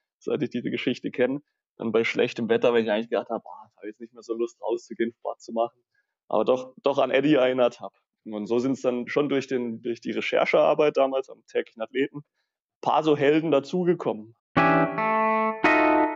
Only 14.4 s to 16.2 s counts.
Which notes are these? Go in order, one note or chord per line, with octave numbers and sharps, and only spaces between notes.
E3 C#4 D4 G4 E5 G#5
A3
D#4 F4 F#4 A4 D#5 E5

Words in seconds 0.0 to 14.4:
seit ich diese Geschichte kenne, dann bei schlechtem Wetter, wenn ich eigentlich gedacht habe, boah, habe jetzt nicht mehr so Lust rauszugehen, Sport zu machen, aber doch, doch an Eddie erinnert habe. Und so sind es dann schon durch, den, durch die Recherchearbeit damals am täglichen Athleten paar so Helden dazugekommen.